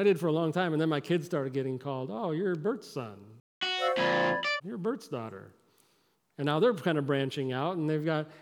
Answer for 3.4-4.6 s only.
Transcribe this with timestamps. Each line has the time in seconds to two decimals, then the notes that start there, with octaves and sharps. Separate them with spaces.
3.63 F#4
3.79 C5 D5 F5 E6
3.97 F2 A#2 D5 B5 G#6
4.45 D5